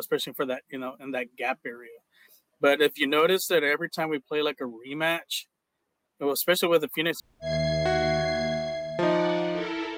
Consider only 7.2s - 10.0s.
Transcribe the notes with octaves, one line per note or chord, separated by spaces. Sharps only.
D#2 E5 G#6 C7
F#4
F3 D#4 D5 F#5
E4 A4 A#4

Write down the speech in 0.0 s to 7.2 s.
especially for that, you know, in that gap area. But if you notice that every time we play like a rematch, especially with the Phoenix